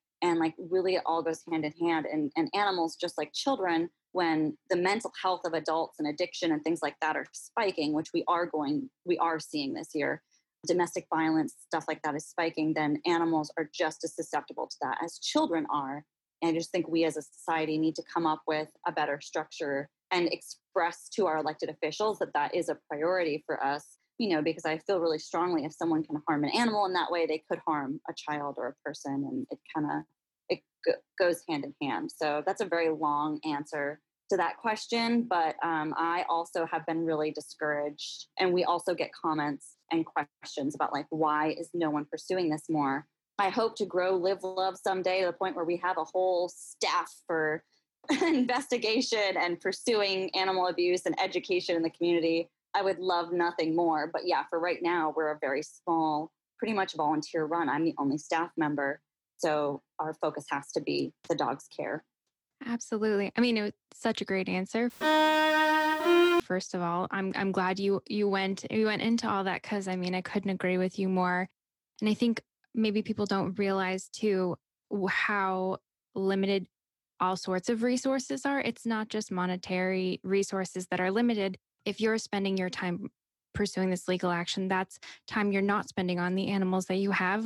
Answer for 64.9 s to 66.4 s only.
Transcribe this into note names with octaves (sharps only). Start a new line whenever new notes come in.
D#4
F4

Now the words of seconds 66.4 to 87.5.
First of all, I'm I'm glad you you went you went into all that because I mean I couldn't agree with you more. And I think maybe people don't realize too how limited all sorts of resources are. It's not just monetary resources that are limited. If you're spending your time pursuing this legal action, that's time you're not spending on the animals that you have